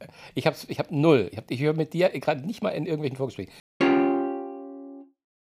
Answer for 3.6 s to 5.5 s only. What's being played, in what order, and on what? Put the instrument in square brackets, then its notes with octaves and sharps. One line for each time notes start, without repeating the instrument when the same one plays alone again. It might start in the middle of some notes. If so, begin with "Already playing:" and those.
[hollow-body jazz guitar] C#4 F4 G4 C#5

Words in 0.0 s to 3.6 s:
Ich habe ich hab null. Ich, hab, ich höre mit dir gerade nicht mal in irgendwelchen Vorgesprächen.